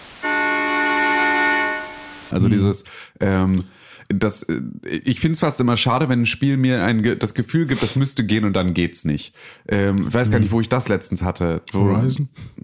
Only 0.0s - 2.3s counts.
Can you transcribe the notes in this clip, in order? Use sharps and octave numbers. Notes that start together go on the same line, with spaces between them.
G#3 D4 F4 F#4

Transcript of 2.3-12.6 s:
Also dieses, ähm, das, äh, ich finde es fast immer schade, wenn ein Spiel mir ein, das Gefühl gibt, das müsste gehen und dann geht's nicht. Ähm, ich weiß gar nicht, wo ich das letztens hatte. Wo, Horizon?